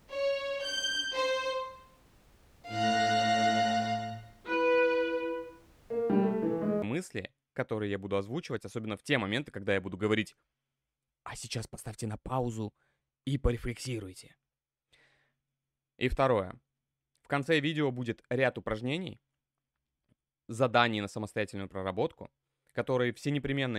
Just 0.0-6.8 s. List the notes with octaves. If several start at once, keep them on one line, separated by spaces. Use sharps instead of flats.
C#5
G6
C5
A2 F5 F#6 A#6
E4 B4
A#3
G3
A3
E3
G#3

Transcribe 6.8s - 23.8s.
мысли, которые я буду озвучивать, особенно в те моменты, когда я буду говорить «А сейчас поставьте на паузу и порефлексируйте». И второе. Конце видео будет ряд упражнений, заданий на самостоятельную проработку, которые все непременно